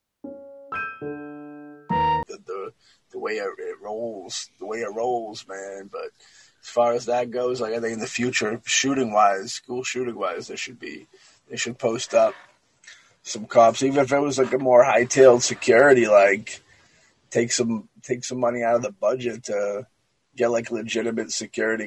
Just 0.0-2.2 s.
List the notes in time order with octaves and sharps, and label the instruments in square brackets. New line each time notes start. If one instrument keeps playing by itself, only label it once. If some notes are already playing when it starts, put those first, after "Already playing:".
[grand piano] C#4
E6 G6 D#7
D3
[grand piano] D#2 B4 [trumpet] A#5